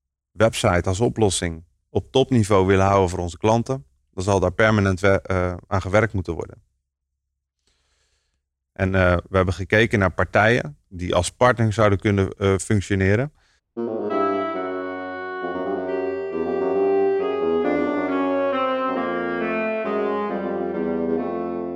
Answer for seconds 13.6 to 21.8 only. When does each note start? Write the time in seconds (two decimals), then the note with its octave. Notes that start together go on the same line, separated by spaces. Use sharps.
13.77 A#2
13.88 A2
13.99 G#2
14.10 G2 E4
14.54 F#2 F#4
15.42 F2
15.54 F#2
15.65 G2
15.76 F#2
15.87 G4
16.31 E2 G4
16.45 F2
16.60 F#2
16.75 G2
17.19 F#2 G#4
17.41 E2
17.64 F2 D4
17.75 E2
17.85 F#2
17.96 F#2
18.08 C#4
18.52 C4
18.88 F#2
18.96 F2 A#3
19.40 A3
19.84 F#2 G#3
20.28 F2 G3
20.44 F2
20.59 F2
20.73 E2 G3
21.07 E2
21.17 F2 A3